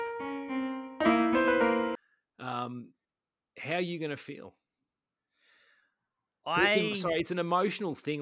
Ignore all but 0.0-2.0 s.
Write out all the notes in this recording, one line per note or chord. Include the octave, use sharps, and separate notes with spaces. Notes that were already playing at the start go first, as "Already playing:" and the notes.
Already playing: A#4
C#4
C4
D#4
A#3 E4
B3 C5
B4
A#3 A#4